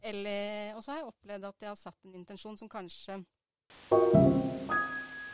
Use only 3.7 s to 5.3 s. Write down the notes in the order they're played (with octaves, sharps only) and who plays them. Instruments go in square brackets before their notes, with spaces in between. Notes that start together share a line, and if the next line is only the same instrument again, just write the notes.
[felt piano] F4 F#4 A#4 D#5 G5 C#6
F1 C#2 G3 E5
C4
D#6 G#6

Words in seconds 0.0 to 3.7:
Eller, og så har jeg opplevd at jeg har satt en intensjon som kanskje